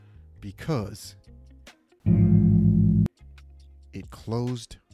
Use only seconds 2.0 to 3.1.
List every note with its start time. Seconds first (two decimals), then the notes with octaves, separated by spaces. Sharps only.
2.06 A1 G#2 F3